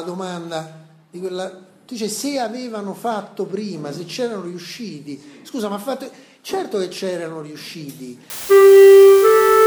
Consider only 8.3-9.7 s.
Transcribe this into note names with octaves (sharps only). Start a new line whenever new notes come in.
G4
A4